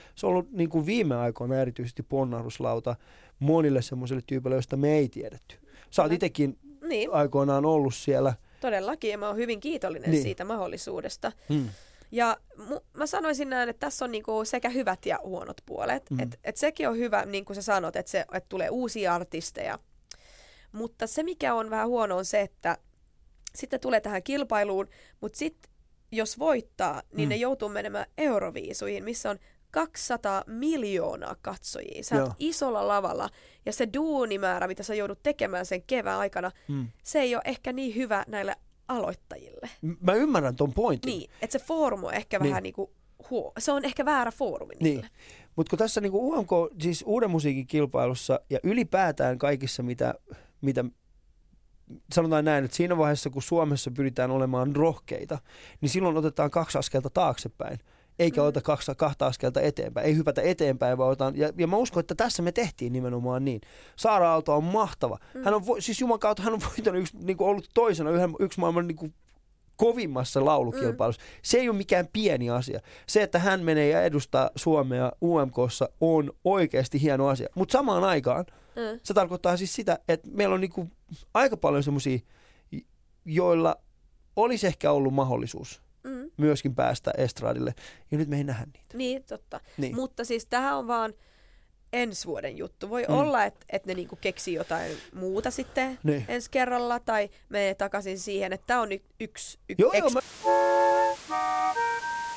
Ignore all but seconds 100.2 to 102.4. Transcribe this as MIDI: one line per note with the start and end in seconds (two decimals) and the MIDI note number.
100.43 101.09 65
100.43 101.09 69
100.43 101.09 73
100.43 101.09 81
101.29 101.71 63
101.29 101.71 78
101.29 101.71 86
101.74 101.98 70
101.74 101.98 82
101.74 101.98 91
102.00 102.33 82
102.00 102.33 91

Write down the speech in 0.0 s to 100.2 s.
Se on ollut niin kuin viime aikoina erityisesti ponnahduslauta monille semmoisille tyypeille, joista me ei tiedetty. Sä oot Kyllä. itsekin Niin, aikoinaan ollut siellä. todellakin, ja mä oon hyvin kiitollinen Niin. siitä mahdollisuudesta. Hmm. Ja mu- mä sanoisin näin, että tässä on niinku sekä hyvät ja huonot puolet. Mm. Et, et sekin on hyvä, niin kuin sä sanot, että, se, että tulee uusia artisteja. Mutta se, mikä on vähän huono, on se, että sitten tulee tähän kilpailuun, mutta sitten jos voittaa, niin Mm. ne joutuu menemään Euroviisuihin, missä on 200 miljoonaa katsojia. Sä oot isolla lavalla ja se duunimäärä, mitä sä joudut tekemään sen kevään aikana, Hmm. se ei ole ehkä niin hyvä näille aloittajille. Mä ymmärrän ton pointin. Niin, että se foorumi on ehkä Niin. vähän niinku huo. Se on ehkä väärä foorumi niille. Niin. Mutta kun tässä niinku UMK, siis uuden musiikin kilpailussa ja ylipäätään kaikissa, mitä, mitä sanotaan näin, että siinä vaiheessa, kun Suomessa pyritään olemaan rohkeita, niin silloin otetaan kaksi askelta taaksepäin, eikä Mm. ota kaksi, kahta askelta eteenpäin. Ei hypätä eteenpäin, vaan otetaan, ja, ja mä uskon, että tässä me tehtiin nimenomaan niin. Saara Aalto on mahtava. Mm. Hän on, siis Juman kautta hän on voittanut yksi, niin kuin ollut toisena yhden, yksi maailman niin kuin kovimmassa laulukilpailussa. Mm. Se ei ole mikään pieni asia. Se, että hän menee ja edustaa Suomea UMKssa on oikeasti hieno asia. Mutta samaan aikaan Mm. se tarkoittaa siis sitä, että meillä on niinku aika paljon semmoisia, joilla olisi ehkä ollut mahdollisuus Mm. myöskin päästä estradille. Ja nyt me ei nähdä niitä. Niin, totta. Niin. Mutta siis tähän on vaan ensi vuoden juttu. Voi Mm. mm. olla, että et ne niinku keksii jotain muuta sitten Niin. ensi kerralla tai menee takaisin siihen, että tämä on y- yksi, yksi Joo, joo, mä